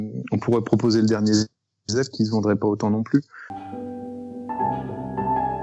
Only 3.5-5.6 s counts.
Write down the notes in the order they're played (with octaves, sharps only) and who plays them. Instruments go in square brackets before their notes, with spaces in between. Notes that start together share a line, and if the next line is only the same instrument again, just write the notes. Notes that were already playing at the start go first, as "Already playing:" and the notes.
Already playing: [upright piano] G2 G5
B3
B3
B3
A5
C2 G#5
C2
C2 A5
G#5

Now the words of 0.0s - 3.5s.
on pourrait proposer le dernier Zep qui se vendrait pas autant non plus,